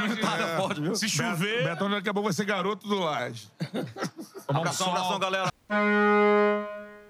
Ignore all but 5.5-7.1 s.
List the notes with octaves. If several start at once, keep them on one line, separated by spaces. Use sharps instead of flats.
G#3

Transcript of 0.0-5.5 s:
pavimentada, né? pode, viu? Se chover... Betão daqui a pouco vai ser garoto do Laje. Abração, abração, galera.